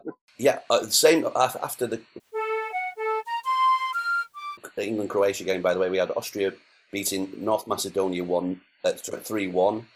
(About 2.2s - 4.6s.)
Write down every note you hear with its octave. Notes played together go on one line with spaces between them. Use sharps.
A4
F#5
A4
A#5
C6
F6
D6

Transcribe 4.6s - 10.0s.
England Croatia game. By the way, we had Austria beating North Macedonia one uh, three one.